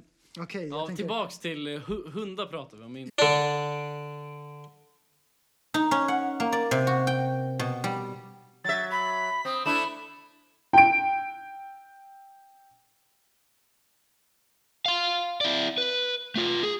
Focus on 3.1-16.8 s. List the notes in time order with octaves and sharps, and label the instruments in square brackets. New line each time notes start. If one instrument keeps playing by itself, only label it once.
[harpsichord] D3 D4
[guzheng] D#4
C#4
F#5
A#3
D5
C3
F#4
G5
B2
G3
[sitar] F#3 E5 [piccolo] A6
[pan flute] B5 [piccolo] B6
[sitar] C4 [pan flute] D#6
[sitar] A3 D4 E4 [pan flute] B5 [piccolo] E7
[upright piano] G5 D7
[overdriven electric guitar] F5 C6
E4 D5
B4
A3 F4
G#4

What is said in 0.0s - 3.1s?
okej, jag Ja, tänker... tillbaks till eh, hu hundar pratar vi om innan.